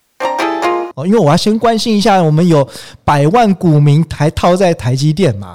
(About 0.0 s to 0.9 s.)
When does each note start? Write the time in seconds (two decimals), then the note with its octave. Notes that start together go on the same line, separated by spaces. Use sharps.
0.20 C4 D4 D5 A#5
0.39 G3 E4 G#4 A4
0.62 G#3 A#3 F4